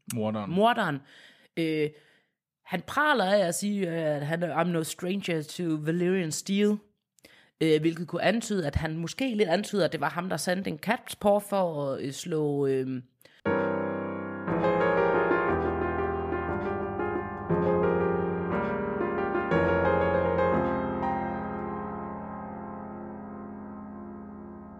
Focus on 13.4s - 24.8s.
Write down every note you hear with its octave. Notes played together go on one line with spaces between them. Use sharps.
G2 E3 G3 C4 A#4 C#5
A#1 G#2 E3
G#4 C5
A#4 C#5
G4 A#4
F4 G#4
F4
E1 E2 E3 G4
F4
F4
G4
F4
G#1 G2 G3 F4
G4
G4
F4 G#4
F4 G#4
G1 F2 C#3 F3 G#3
G#4 C5
G4 A#4
G4
C#2 C#3 G3 A#3
F4
G4
F4
F1 F2 E3 A#4 C#5
A#4 C#5
G#4 C5
C#5
C5
A#4
G#4 C5
C#2 C3 F3
G5 A#5